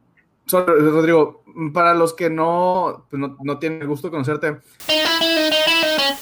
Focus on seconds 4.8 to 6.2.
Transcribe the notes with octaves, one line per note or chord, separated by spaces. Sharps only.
D#4
E4
E4
D#4
D#4
E4
D#4
C#4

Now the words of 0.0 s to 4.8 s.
Rodrigo, para los que no, pues no, no, tienen el gusto de conocerte,